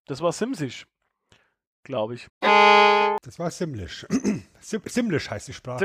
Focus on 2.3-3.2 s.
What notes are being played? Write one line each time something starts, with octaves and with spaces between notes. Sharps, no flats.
G#3 A4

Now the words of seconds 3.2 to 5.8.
Das war Simlish. Sim Simlish heißt die Sprache.